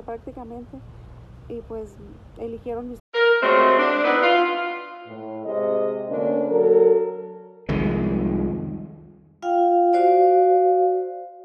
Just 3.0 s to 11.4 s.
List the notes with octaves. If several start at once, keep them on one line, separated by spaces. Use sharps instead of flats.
A#4
C3 F#3 G#3 A3 C4
D4
B3 D#4 E4 B4
F4
A2
C3 G#3 D#5
D2 A#3 C#4 D4
F#3 A4 A#4
C2 F2 D#3 G#3
F4 F5 G5
F#4 C5 D5 F5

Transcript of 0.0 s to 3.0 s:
prácticamente y pues eligieron mis